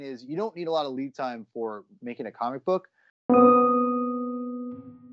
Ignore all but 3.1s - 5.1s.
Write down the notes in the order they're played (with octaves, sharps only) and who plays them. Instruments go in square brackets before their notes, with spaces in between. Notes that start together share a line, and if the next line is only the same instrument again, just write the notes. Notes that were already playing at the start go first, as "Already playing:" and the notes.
[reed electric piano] B3 C4 D#6